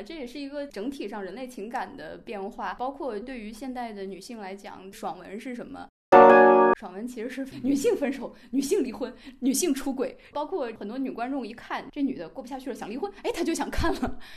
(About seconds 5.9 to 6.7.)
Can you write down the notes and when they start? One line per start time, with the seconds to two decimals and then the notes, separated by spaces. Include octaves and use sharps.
6.12 F#3 A#3 D4 A5
6.29 G#5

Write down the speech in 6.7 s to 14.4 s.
爽文其实是女性分手、 女性离婚、女性出轨，包括很多女观众一看这女的过不下去了，想离婚，哎，她就想看了，